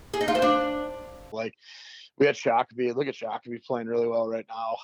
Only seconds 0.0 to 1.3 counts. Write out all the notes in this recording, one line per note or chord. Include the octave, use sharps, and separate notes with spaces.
G#4
D#4
F4
C5
D4